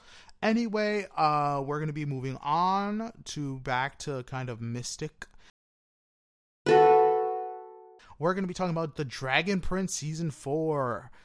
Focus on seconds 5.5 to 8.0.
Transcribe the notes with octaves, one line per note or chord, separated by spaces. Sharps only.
F#4 A4 B4